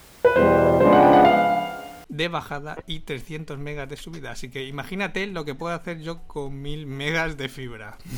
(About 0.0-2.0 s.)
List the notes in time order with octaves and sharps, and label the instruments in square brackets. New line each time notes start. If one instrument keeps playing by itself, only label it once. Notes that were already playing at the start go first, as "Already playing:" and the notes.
[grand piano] B4
[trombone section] E2 B2 G3 [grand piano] C5
[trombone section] C#3 F3 G#3 B3 D4 [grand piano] C5
[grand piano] F#5
G5
F#5
F5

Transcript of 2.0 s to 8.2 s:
De bajada y 300 megas de subida. Así que imagínate lo que puedo hacer yo con 1000 megas de fibra.